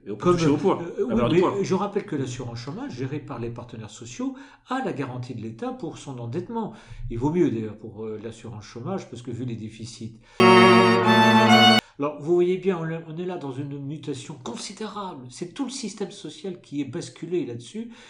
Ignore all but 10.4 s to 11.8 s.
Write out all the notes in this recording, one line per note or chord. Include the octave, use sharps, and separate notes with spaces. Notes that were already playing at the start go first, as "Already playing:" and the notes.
Already playing: A#2 F#3 A#3 A#5
A#2 A3 A5
F#5